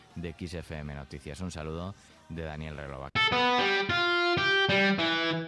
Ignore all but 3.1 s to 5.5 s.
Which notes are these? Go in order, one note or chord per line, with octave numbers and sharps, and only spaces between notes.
A4
B3
G3
F4
G4
G3
E3